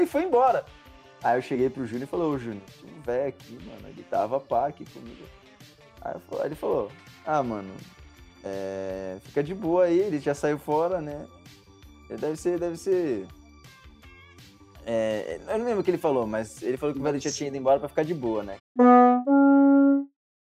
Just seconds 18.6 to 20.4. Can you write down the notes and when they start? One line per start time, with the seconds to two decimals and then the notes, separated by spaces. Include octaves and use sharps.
18.79 B3
19.28 C#4